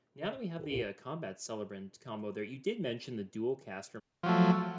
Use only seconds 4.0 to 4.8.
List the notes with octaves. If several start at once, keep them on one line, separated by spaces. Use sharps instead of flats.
F3 F#3 A3